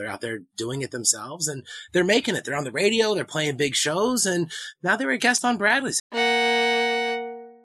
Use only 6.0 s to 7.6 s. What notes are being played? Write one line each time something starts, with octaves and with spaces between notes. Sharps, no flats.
A#3 F#5